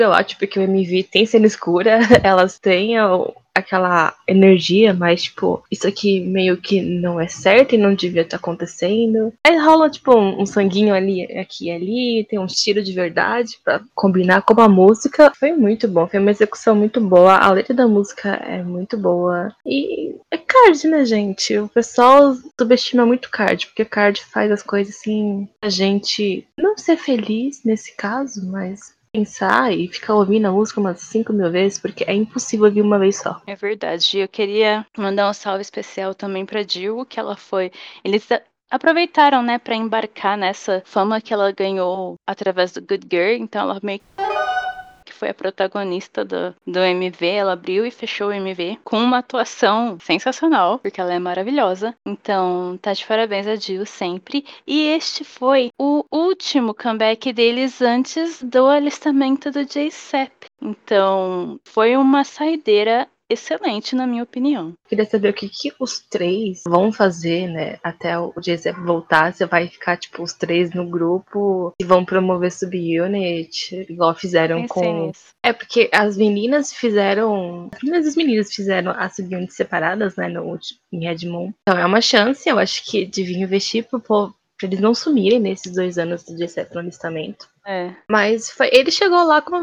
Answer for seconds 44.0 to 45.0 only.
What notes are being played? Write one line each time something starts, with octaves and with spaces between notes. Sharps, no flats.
G4
G#4
D#5
F#5